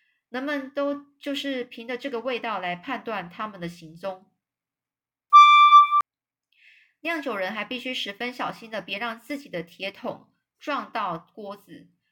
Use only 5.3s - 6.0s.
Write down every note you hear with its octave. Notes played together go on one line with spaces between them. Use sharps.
D6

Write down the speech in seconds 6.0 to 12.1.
酿酒人还必须十分小心的，别让自己的铁桶撞到锅子。